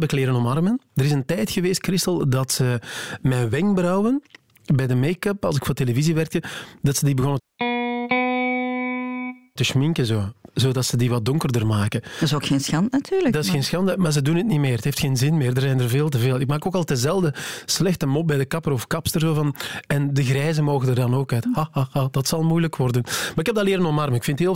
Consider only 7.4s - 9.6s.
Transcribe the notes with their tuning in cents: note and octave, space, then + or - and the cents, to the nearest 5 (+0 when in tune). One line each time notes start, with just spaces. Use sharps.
B3 -40
B3 +30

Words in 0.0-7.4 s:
ik leren omarmen. Er is een tijd geweest, Christel, dat ze mijn wenkbrauwen bij de make-up, als ik voor televisie werkte, dat ze die begonnen